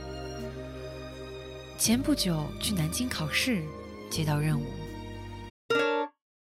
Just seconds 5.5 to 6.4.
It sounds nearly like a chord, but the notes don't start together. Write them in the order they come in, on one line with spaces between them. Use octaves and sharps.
A#4 D4 C#5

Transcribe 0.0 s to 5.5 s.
前不久去南京考试，接到任务。